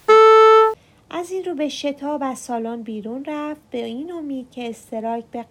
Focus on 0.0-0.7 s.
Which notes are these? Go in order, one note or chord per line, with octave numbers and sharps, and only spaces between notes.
A4